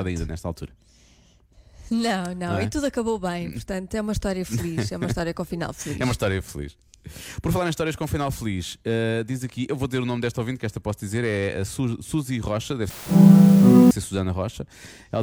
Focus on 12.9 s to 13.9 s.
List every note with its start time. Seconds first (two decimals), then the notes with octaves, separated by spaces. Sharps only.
13.05 D3 E3 G3
13.60 B2 F#3 B3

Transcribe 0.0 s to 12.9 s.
pronto. ainda nesta altura. Não, não, Não é? e tudo acabou bem. Portanto, é uma história feliz, é uma história com final feliz. É uma história feliz. Por falar em histórias com final feliz, uh, diz aqui, eu vou dizer o nome desta ouvinte, que esta posso dizer, é a Su Suzy Rocha, deve